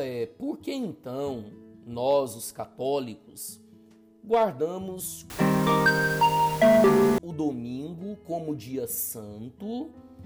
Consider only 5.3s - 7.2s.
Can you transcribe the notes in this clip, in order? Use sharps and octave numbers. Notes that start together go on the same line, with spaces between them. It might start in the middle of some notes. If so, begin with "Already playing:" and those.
D#3 G3 C4
D#4 A#4 D6
G6
A#5
G#3 A#3 E5
D2 G4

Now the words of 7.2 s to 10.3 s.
o domingo como dia santo